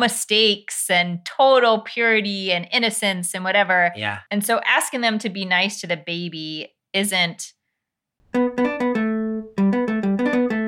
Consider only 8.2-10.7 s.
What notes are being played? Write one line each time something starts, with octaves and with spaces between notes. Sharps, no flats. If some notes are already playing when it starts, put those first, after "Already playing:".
B3
B3
D4
B3
A3
G3
B3
A3
G3
B3
D4
B3
A3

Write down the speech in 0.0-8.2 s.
mistakes and total purity and innocence and whatever. Yeah. And so asking them to be nice to the baby isn't